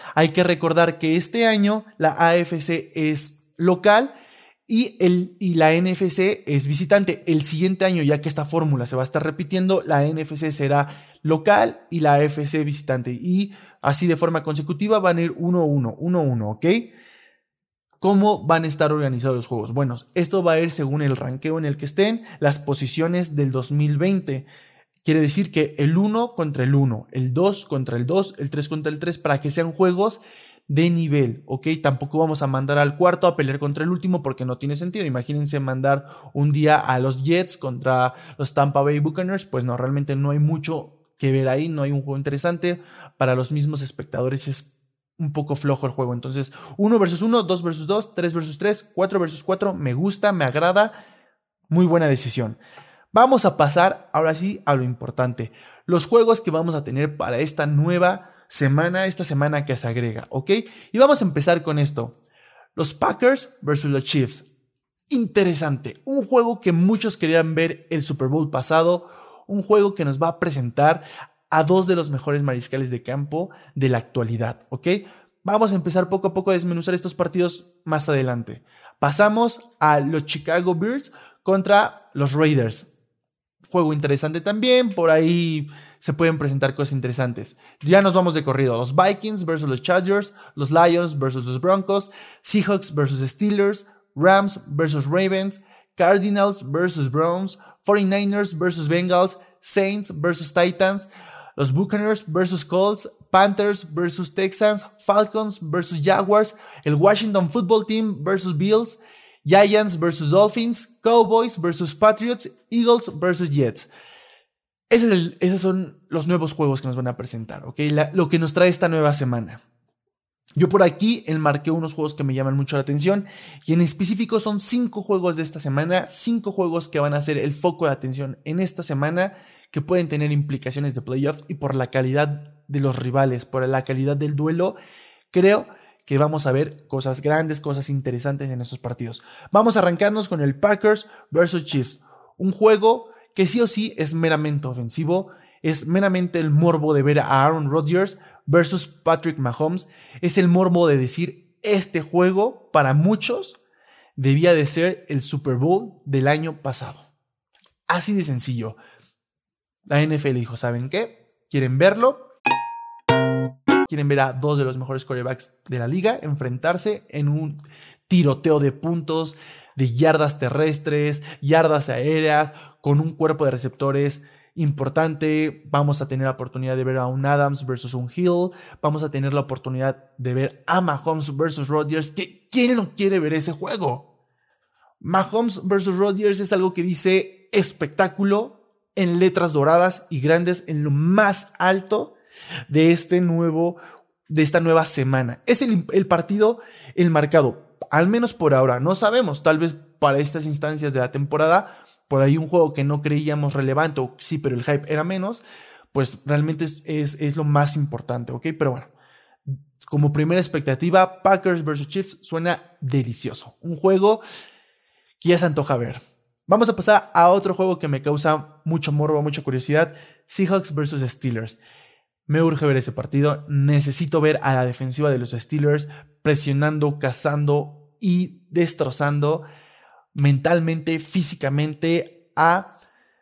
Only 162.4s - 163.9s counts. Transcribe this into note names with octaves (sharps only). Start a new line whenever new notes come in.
G#5 A#5
C3 A#4 A#5
C#4 D#4 F#4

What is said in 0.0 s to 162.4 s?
Hay que recordar que este año la AFC es local y, el, y la NFC es visitante. El siguiente año, ya que esta fórmula se va a estar repitiendo, la NFC será local y la AFC visitante. Y así de forma consecutiva van a ir 1-1, 1-1, ¿ok? ¿Cómo van a estar organizados los juegos? Bueno, esto va a ir según el ranqueo en el que estén, las posiciones del 2020, Quiere decir que el 1 contra el 1, el 2 contra el 2, el 3 contra el 3, para que sean juegos de nivel, ¿ok? Tampoco vamos a mandar al cuarto a pelear contra el último porque no tiene sentido. Imagínense mandar un día a los Jets contra los Tampa Bay Buccaneers, pues no, realmente no hay mucho que ver ahí, no hay un juego interesante. Para los mismos espectadores es un poco flojo el juego. Entonces, 1 versus 1, 2 versus 2, 3 versus 3, 4 versus 4, me gusta, me agrada, muy buena decisión. Vamos a pasar ahora sí a lo importante, los juegos que vamos a tener para esta nueva semana, esta semana que se agrega, ¿ok? Y vamos a empezar con esto. Los Packers versus los Chiefs. Interesante, un juego que muchos querían ver el Super Bowl pasado, un juego que nos va a presentar a dos de los mejores mariscales de campo de la actualidad, ¿ok? Vamos a empezar poco a poco a desmenuzar estos partidos más adelante. Pasamos a los Chicago Bears contra los Raiders. Juego interesante también, por ahí se pueden presentar cosas interesantes. Ya nos vamos de corrido. Los Vikings versus los Chargers, los Lions versus los Broncos, Seahawks versus Steelers, Rams versus Ravens, Cardinals versus Browns, 49ers versus Bengals, Saints versus Titans, los Buccaneers versus Colts, Panthers versus Texans, Falcons versus Jaguars, el Washington Football Team versus Bills, Giants versus Dolphins, Cowboys versus Patriots, Eagles versus Jets esos son los nuevos juegos que nos van a presentar, ¿ok? lo que nos trae esta nueva semana. Yo por aquí enmarqué unos juegos que me llaman mucho la atención y en específico son cinco juegos de esta semana, cinco juegos que van a ser el foco de atención en esta semana que pueden tener implicaciones de playoffs y por la calidad de los rivales, por la calidad del duelo, creo que vamos a ver cosas grandes, cosas interesantes en estos partidos. Vamos a arrancarnos con el Packers versus Chiefs, un juego que sí o sí es meramente ofensivo, es meramente el morbo de ver a Aaron Rodgers versus Patrick Mahomes, es el morbo de decir, este juego para muchos debía de ser el Super Bowl del año pasado. Así de sencillo. La NFL dijo, ¿saben qué? ¿Quieren verlo?